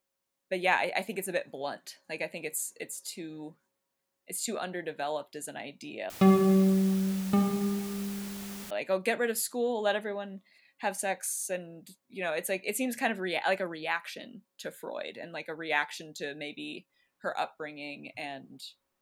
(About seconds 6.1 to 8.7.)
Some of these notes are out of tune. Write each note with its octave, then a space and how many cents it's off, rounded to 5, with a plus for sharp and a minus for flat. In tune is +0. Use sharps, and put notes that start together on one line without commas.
G3 -40
G3 +35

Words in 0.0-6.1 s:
But yeah I, I think it's a bit blunt. Like i think it's it's too it's too underdeveloped as an idea.